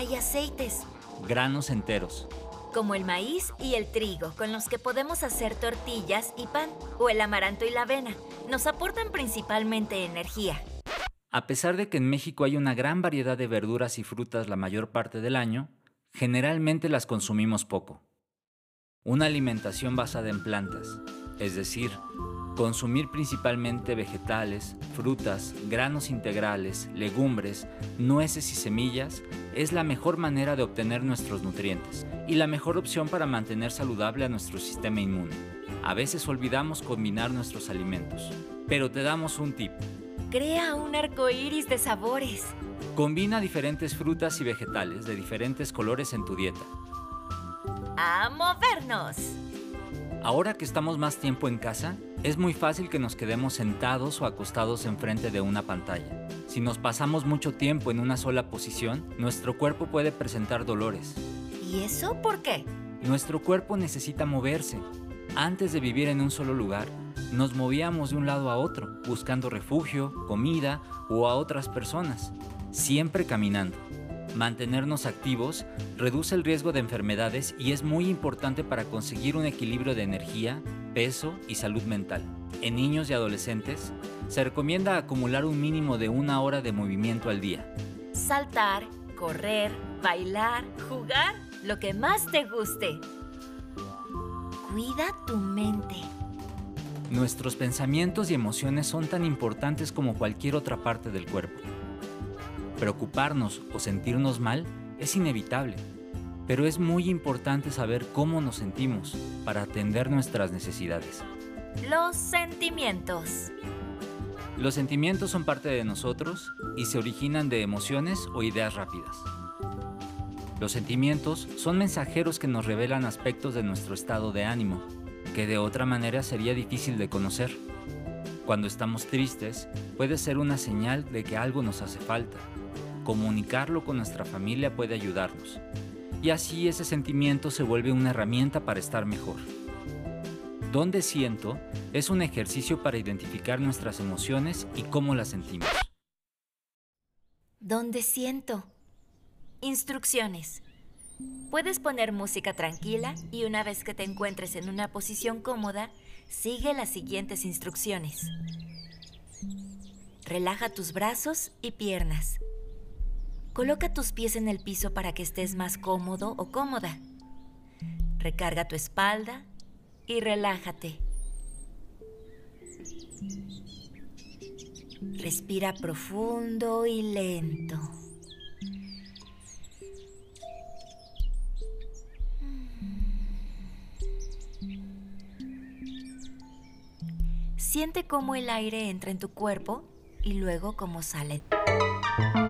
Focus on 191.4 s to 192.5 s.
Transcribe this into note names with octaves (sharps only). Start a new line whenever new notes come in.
E4 G#4 D#5
G2 A4 D5 E5 B6 C#7
B5 D#6 B6
A#5 D6 G6 A6
A2 B5 A6
A3 F5 D6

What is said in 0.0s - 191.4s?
y aceites, granos enteros, como el maíz y el trigo, con los que podemos hacer tortillas y pan, o el amaranto y la avena. Nos aportan principalmente energía. A pesar de que en México hay una gran variedad de verduras y frutas la mayor parte del año, generalmente las consumimos poco. Una alimentación basada en plantas, es decir, consumir principalmente vegetales, frutas, granos integrales, legumbres, nueces y semillas, es la mejor manera de obtener nuestros nutrientes y la mejor opción para mantener saludable a nuestro sistema inmune. A veces olvidamos combinar nuestros alimentos, pero te damos un tip. Crea un arco iris de sabores. Combina diferentes frutas y vegetales de diferentes colores en tu dieta. ¡A movernos! Ahora que estamos más tiempo en casa, es muy fácil que nos quedemos sentados o acostados enfrente de una pantalla. Si nos pasamos mucho tiempo en una sola posición, nuestro cuerpo puede presentar dolores. ¿Y ¿Y eso por qué? Nuestro cuerpo necesita moverse. Antes de vivir en un solo lugar, nos movíamos de un lado a otro, buscando refugio, comida o a otras personas, siempre caminando. Mantenernos activos reduce el riesgo de enfermedades y es muy importante para conseguir un equilibrio de energía, peso y salud mental. En niños y adolescentes, se recomienda acumular un mínimo de una hora de movimiento al día. Saltar, correr, bailar, jugar, lo que más te guste. Cuida tu mente. Nuestros pensamientos y emociones son tan importantes como cualquier otra parte del cuerpo. Preocuparnos o sentirnos mal es inevitable, pero es muy importante saber cómo nos sentimos para atender nuestras necesidades. Los sentimientos. Los sentimientos son parte de nosotros y se originan de emociones o ideas rápidas. Los sentimientos son mensajeros que nos revelan aspectos de nuestro estado de ánimo, que de otra manera sería difícil de conocer. Cuando estamos tristes, puede ser una señal de que algo nos hace falta. Comunicarlo con nuestra familia puede ayudarnos. Y así ese sentimiento se vuelve una herramienta para estar mejor. ¿Dónde siento? es un ejercicio para identificar nuestras emociones y cómo las sentimos. ¿Dónde siento? Instrucciones. Puedes poner música tranquila y una vez que te encuentres en una posición cómoda, sigue las siguientes instrucciones. Relaja tus brazos y piernas. Coloca tus pies en el piso para que estés más cómodo o cómoda. Recarga tu espalda y relájate. Respira profundo y lento. Siente cómo el aire entra en tu cuerpo y luego cómo sale